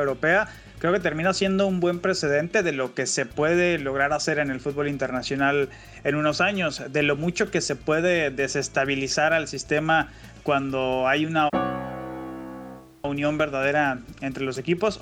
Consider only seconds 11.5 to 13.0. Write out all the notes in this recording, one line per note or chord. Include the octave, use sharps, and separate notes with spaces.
C2 C#5 F#5 D6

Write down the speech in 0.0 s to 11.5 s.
Europea, creo que termina siendo un buen precedente de lo que se puede lograr hacer en el fútbol internacional en unos años, de lo mucho que se puede desestabilizar al sistema cuando hay una